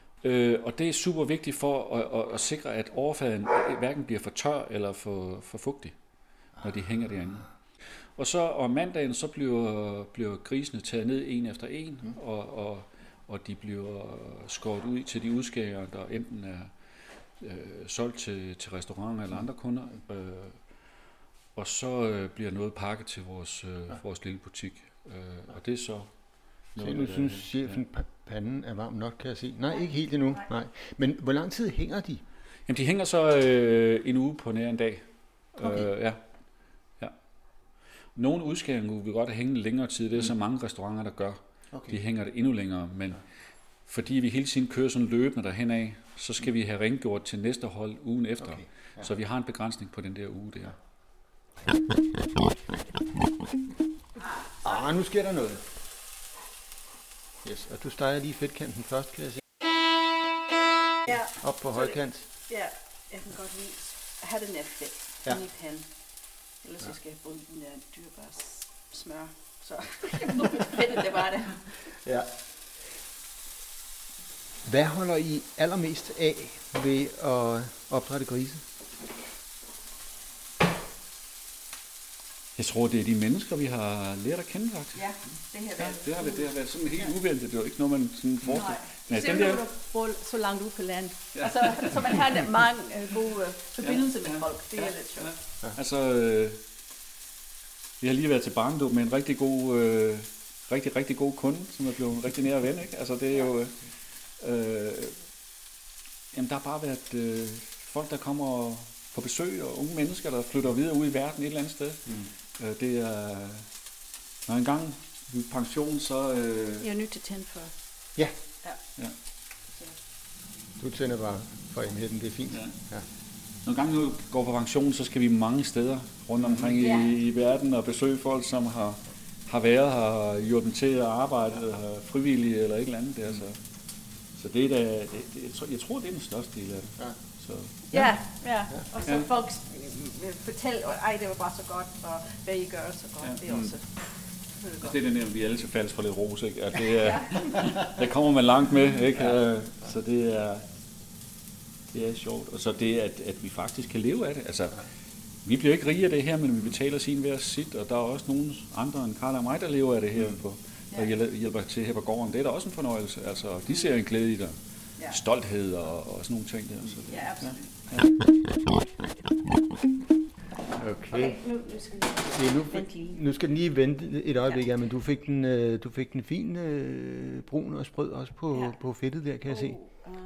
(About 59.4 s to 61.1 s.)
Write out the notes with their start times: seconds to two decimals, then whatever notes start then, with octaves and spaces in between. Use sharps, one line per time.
59.62 E4
60.49 E4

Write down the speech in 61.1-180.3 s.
Ja, Op på højkant. Ja, jeg kan godt lide at have den her fedt Ja. ja. i panden. Ellers så skal jeg bruge den der dyrbare smør. Så fedt, det var det. Ja. Hvad holder I allermest af ved at opdrætte grise? Jeg tror, det er de mennesker, vi har lært at kende, faktisk. Ja, det her Ja, været. det har været, det har været sådan helt uventet. Det er jo ikke noget, man sådan forestiller. Nej, Ja, især den der, du bor så langt ude på land. Ja. Altså, så man har mange øh, gode øh, forbindelser med folk. Det er lidt sjovt. Altså, øh, vi har lige været til barndåb med en rigtig god, øh, rigtig, rigtig god kunde, som er blevet en rigtig nær ven, ikke? Altså, det er jo... Øh, øh, jamen, der har bare været øh, folk, der kommer på besøg, og unge mennesker, der flytter videre ud i verden et eller andet sted. Mm. Øh, det er... Når en gang vi er pension, så... Øh, Jeg er nødt til at tænde for. Ja. Ja. ja. Du tænder bare for enheden, det er fint. Ja. Ja. Når gange nu går på pension, så skal vi mange steder rundt omkring Ja. i, i verden og besøge folk, som har, har været her og hjulpet dem til at arbejde, eller frivillige eller et eller andet der. Så, så det er da, det, det, jeg, tror, jeg tror, det er den største del af det. Ja. Så, Ja, ja. Og så Ja. folk øh, fortæller, ej, det var bare så godt, og hvad I gør så godt. Ja. Det er også det er det er den vi alle til faldes for lidt ros, ikke? At det er, der kommer man langt med, ikke? Ja. Så det er, det er sjovt. Og så det, at, at vi faktisk kan leve af det. Altså, vi bliver ikke rige af det her, men vi betaler sin hver sit, og der er også nogle andre end Karl og mig, der lever af det her på, og hjælper, hjælper til her på gården. Det er da også en fornøjelse. Altså, de ser en glæde i det. Ja. Stolthed og, og sådan nogle ting der. Så, Ja, absolut. Okay. Okay, nu, nu skal vi Se, nu, nu skal den lige vente et øjeblik, ja. men du fik den, øh, du fik den fin øh, brun og sprød også på, Ja. på fedtet der, kan jeg se.